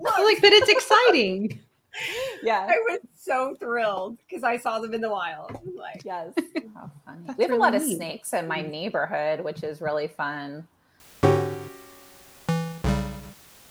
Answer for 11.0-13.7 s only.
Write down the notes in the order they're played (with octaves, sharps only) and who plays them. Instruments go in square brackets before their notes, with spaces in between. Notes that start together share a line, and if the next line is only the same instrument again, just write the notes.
[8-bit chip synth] G#2 D3 [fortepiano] C#4 F#4 G4
[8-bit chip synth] E3
B1 C#3 G3